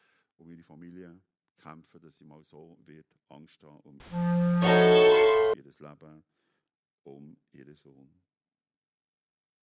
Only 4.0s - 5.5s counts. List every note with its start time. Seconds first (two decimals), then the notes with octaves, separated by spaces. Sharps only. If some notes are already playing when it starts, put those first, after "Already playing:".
4.12 F3
4.62 A2 D#4 F#4 A4 C#5 C#6
5.11 F5 B5 C6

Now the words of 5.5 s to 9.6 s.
ihr Leben, um ihren Sohn.